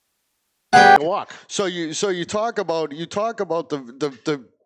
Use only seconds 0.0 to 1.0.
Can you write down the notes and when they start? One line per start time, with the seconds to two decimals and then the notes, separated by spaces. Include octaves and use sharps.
0.73 G3 B3 G#4 F#5 G5